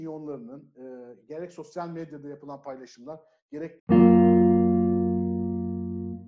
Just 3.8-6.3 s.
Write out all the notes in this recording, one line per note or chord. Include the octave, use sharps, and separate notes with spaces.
F#2 A#3 F4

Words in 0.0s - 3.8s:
iyonlarının e, gerek sosyal medyada yapılan paylaşımlar gerek